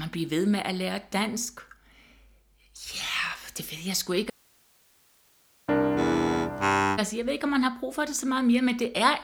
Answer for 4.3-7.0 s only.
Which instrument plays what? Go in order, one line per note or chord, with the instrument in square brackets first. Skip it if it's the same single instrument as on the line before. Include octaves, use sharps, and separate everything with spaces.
[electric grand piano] C2 D4 A#4
[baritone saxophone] E2
G2